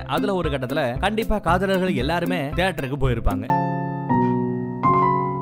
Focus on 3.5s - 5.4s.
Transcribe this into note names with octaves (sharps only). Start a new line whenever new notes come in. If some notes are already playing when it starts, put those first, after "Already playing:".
Already playing: C#3 F3 A5
B2 F#3 A#5
C#3 F#3 C6
C6
B5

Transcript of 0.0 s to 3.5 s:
அதுல ஒரு கட்டத்துல கண்டிப்பா காதலர்கள் எல்லாருமே தியேட்டருக்கு போயிருப்பாங்க.